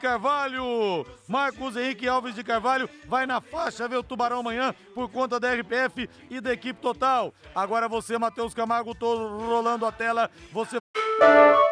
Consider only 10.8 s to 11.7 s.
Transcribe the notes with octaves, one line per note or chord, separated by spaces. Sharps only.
A4
G#2 D4 D5 E5
C#6